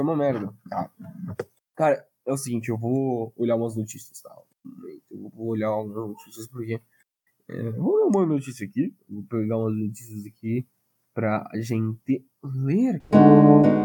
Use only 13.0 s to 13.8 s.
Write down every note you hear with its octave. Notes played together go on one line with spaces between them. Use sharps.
D3 G#3 B3 D#4 F#4
G#3 B3 D#4 F#4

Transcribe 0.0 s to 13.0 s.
uma merda. Cara, é o seguinte, eu vou olhar umas notícias, tá? Eu vou olhar algumas notícias porque. é, vou ler uma notícia aqui. Vou pegar umas notícias aqui pra gente ler,